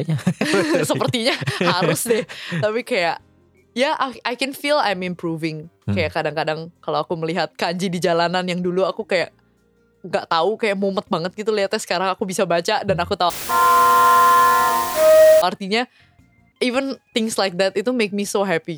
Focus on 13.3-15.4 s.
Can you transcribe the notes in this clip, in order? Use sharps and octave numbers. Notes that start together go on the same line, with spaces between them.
B3 F4 A#4
D#5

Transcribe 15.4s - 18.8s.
artinya. Even things like that itu make me so happy